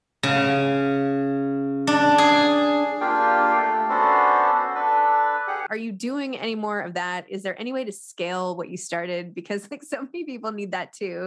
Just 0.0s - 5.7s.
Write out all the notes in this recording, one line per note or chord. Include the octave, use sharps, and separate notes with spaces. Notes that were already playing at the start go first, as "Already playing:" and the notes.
C#3
D4
G#4
A#3 D4 F4 G4 F5 G5
A3 A4
B3 C#4 D4 F#4 A4 C5
D4 A4 B4
G4 G#4 F#5